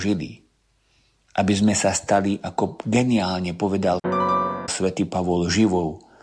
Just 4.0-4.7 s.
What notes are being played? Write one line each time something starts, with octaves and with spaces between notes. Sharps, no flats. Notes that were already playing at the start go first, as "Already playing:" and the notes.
F#1 F#2 F#3 B3
D6
B5
D6